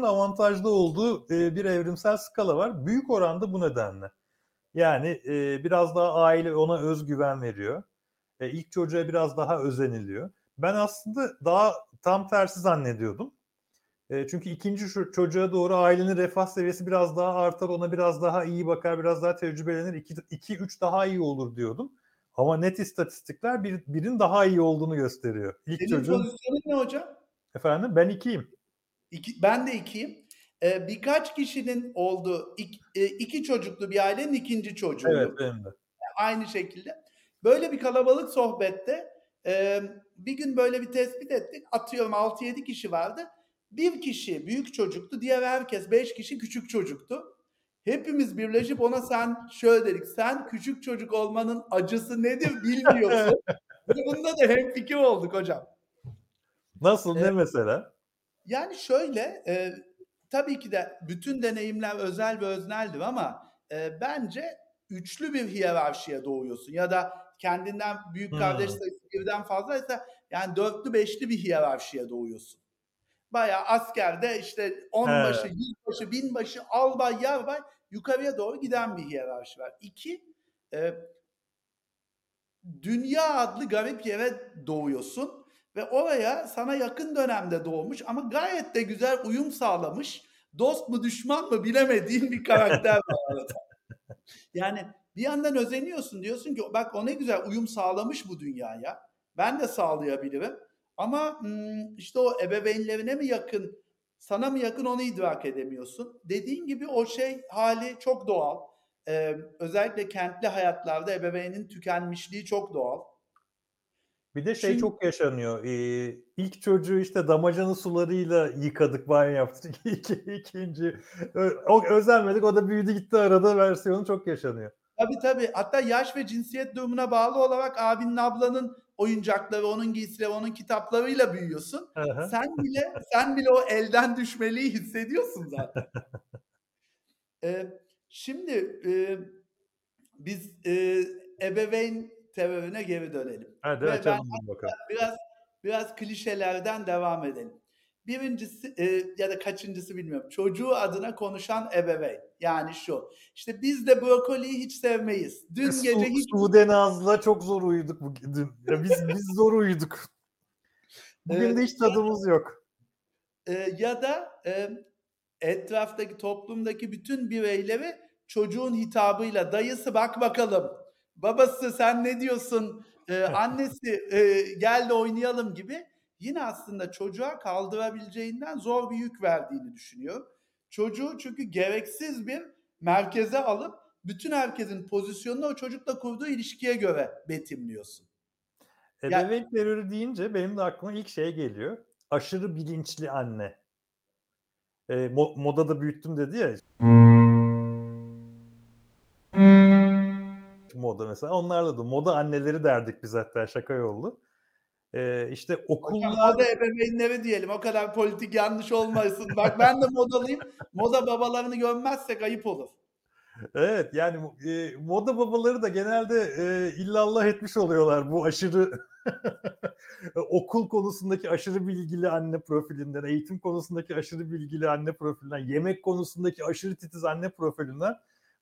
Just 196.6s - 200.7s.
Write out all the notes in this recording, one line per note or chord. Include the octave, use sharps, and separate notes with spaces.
A#2
G3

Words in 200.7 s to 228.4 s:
moda mesela. Onlarla da moda anneleri derdik biz hatta şaka yollu. Ee, işte okullarda... Moda ebeveynleri diyelim o kadar politik yanlış olmasın. Bak ben de modalıyım. Moda babalarını görmezsek ayıp olur. Evet yani e, moda babaları da genelde e, illallah etmiş oluyorlar bu aşırı okul konusundaki aşırı bilgili anne profilinden, eğitim konusundaki aşırı bilgili anne profilinden, yemek konusundaki aşırı titiz anne profilinden